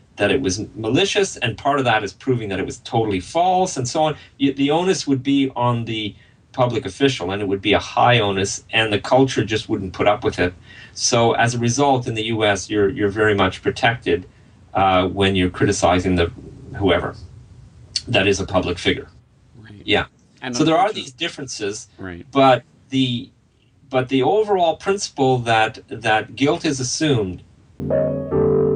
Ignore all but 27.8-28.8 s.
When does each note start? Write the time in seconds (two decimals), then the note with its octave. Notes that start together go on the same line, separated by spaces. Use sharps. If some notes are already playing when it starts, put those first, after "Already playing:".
Already playing: F2 D3 G3 A#3
27.90 C#5 D#5
28.31 F2 D3 G3 A#3 G4 A4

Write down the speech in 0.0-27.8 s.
that it was malicious, and part of that is proving that it was totally false, and so on. You, the onus would be on the public official, and it would be a high onus, and the culture just wouldn't put up with it. So as a result, in the U.S., you're you're very much protected uh, when you're criticizing the whoever that is a public figure. Right. Yeah. And so there are these differences, right. but the but the overall principle that that guilt is assumed